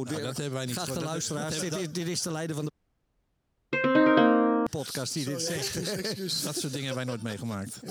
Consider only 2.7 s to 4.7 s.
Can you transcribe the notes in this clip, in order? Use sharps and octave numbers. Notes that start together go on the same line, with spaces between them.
C5
C4
D#4
A#4
A#3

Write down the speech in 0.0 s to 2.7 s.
dat hebben wij niet Geachte dat- luisteraars, dit, is- dit is de leider van de